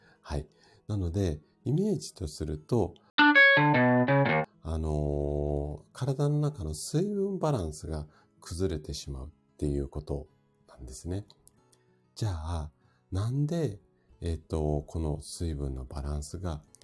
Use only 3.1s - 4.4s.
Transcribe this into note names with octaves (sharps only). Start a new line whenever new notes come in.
D4
C#5
D3
B2
C#3
D#2 A#2